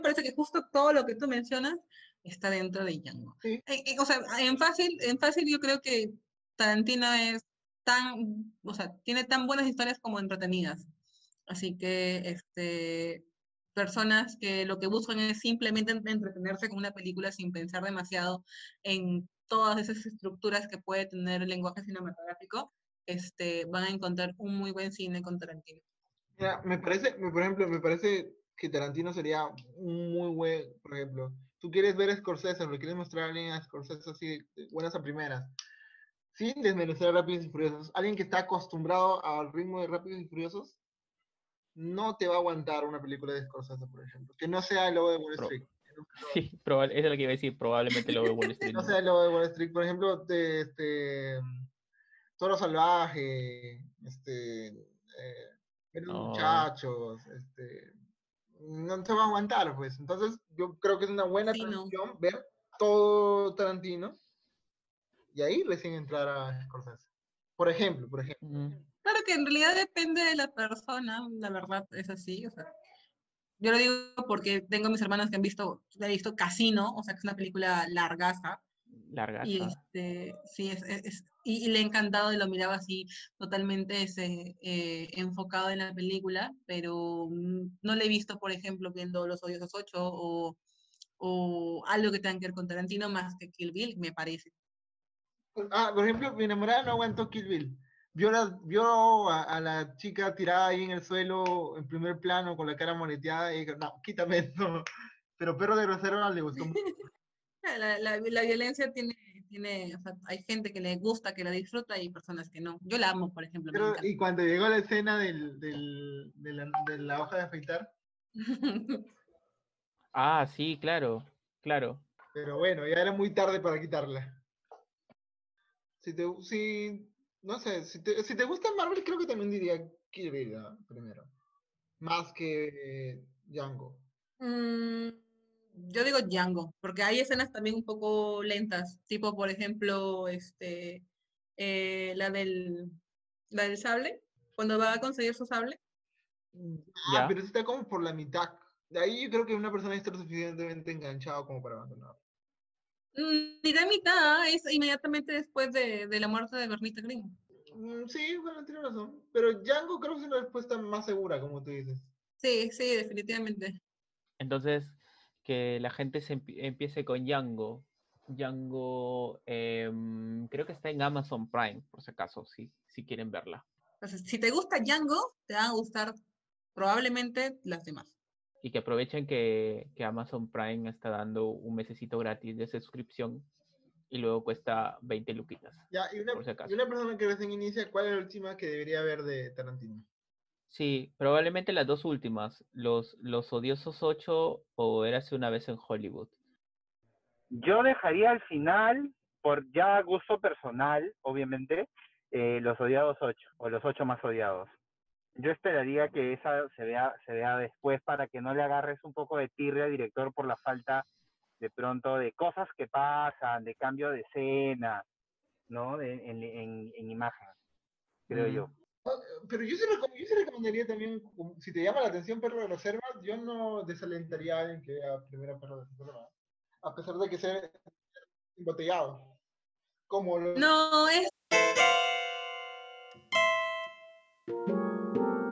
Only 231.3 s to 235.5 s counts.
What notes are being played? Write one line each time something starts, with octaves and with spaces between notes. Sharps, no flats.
E4 A4 B4 C5 A5
B4 C5 D5 F5 F#5
E5 C6
F4 A#4
F#3 G3 A3 G4 G#4 C#5
B3 C4 G4 A4 A#4